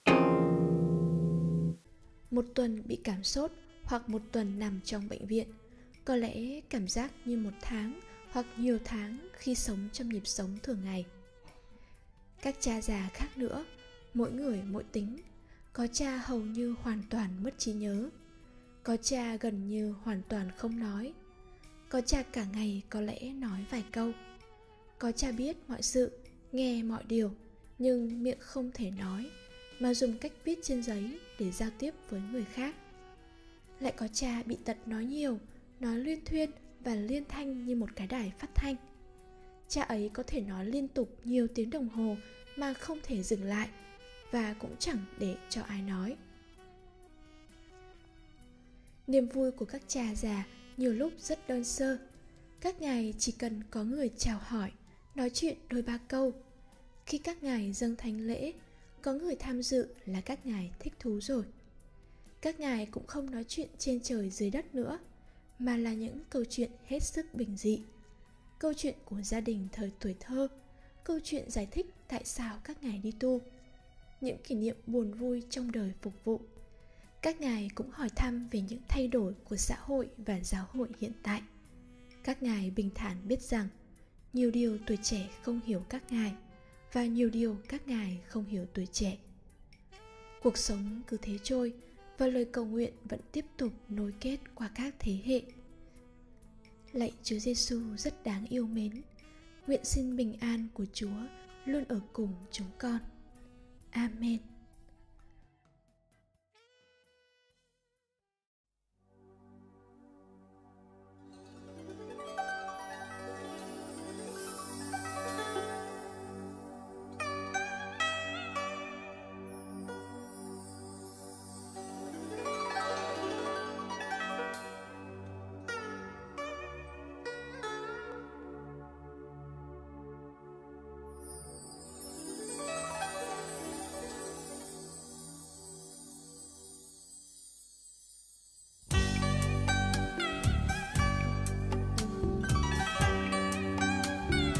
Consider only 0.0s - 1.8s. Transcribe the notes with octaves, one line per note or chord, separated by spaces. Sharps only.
E2 C#3 F3 A#3 C4 D#5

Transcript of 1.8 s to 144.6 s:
Một tuần bị cảm sốt Hoặc một tuần nằm trong bệnh viện, Có lẽ cảm giác như một tháng Hoặc nhiều tháng khi sống trong nhịp sống thường ngày. Các cha già khác nữa, mỗi người mỗi tính. Có cha hầu như hoàn toàn mất trí nhớ. Có cha gần như hoàn toàn không nói. Có cha cả ngày có lẽ nói vài câu. Có cha biết mọi sự, nghe mọi điều nhưng miệng không thể nói, mà dùng cách viết trên giấy để giao tiếp với người khác. Lại có cha bị tật nói nhiều, nói liên thuyên và liên thanh như một cái đài phát thanh. Cha ấy có thể nói liên tục nhiều tiếng đồng hồ mà không thể dừng lại và cũng chẳng để cho ai nói. Niềm vui của các cha già nhiều lúc rất đơn sơ. Các ngài chỉ cần có người chào hỏi, nói chuyện đôi ba câu khi các ngài dâng thánh lễ, có người tham dự là các ngài thích thú rồi. Các ngài cũng không nói chuyện trên trời dưới đất nữa, mà là những câu chuyện hết sức bình dị. Câu chuyện của gia đình thời tuổi thơ, câu chuyện giải thích tại sao các ngài đi tu, những kỷ niệm buồn vui trong đời phục vụ. Các ngài cũng hỏi thăm về những thay đổi của xã hội và giáo hội hiện tại. Các ngài bình thản biết rằng, nhiều điều tuổi trẻ không hiểu các ngài và nhiều điều các ngài không hiểu tuổi trẻ. Cuộc sống cứ thế trôi và lời cầu nguyện vẫn tiếp tục nối kết qua các thế hệ. Lạy chúa giêsu rất đáng yêu mến. Nguyện xin bình an của chúa luôn ở cùng chúng con. Amen.